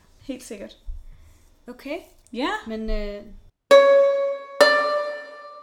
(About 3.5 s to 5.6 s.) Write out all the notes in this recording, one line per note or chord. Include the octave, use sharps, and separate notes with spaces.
C#5
D5